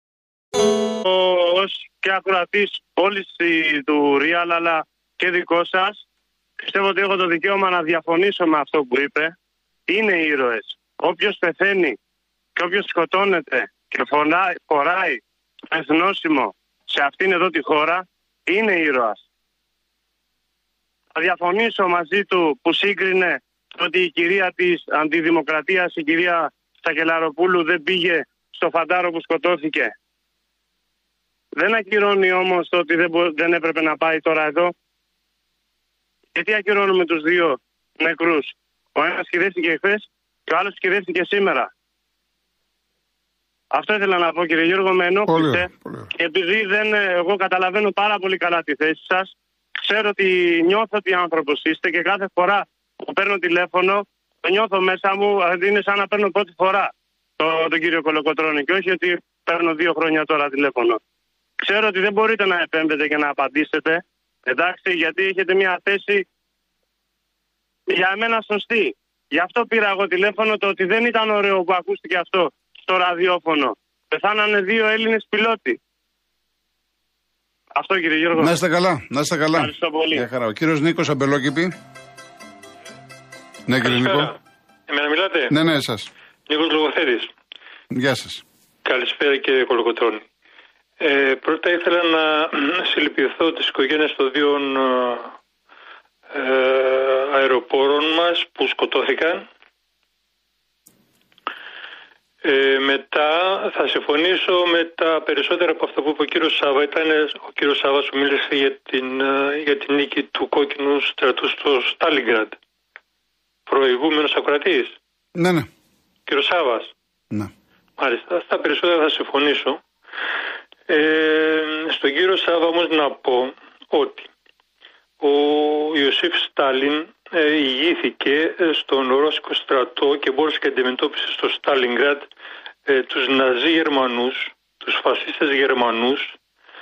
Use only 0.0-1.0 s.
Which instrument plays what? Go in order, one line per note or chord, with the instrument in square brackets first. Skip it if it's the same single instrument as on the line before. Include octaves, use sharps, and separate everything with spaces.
[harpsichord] A3 B3 [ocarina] G#4